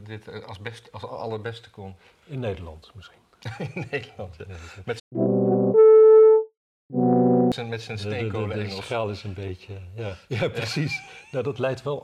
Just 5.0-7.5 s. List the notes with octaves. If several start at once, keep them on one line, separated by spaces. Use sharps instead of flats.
B2 G3 C4 E4
F#4
A4
C3 F#3 B3